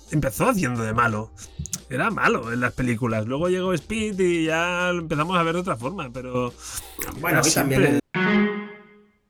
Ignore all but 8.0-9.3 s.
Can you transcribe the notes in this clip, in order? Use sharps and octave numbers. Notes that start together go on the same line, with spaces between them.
F#3
G#3